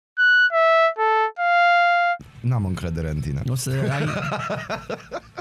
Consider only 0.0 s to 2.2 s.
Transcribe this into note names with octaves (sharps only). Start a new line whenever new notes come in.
F#6
E5
A4
F5